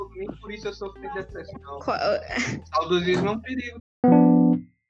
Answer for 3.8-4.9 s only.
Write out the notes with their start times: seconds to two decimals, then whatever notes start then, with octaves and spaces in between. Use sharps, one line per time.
4.04 B3
4.08 F3
4.12 D4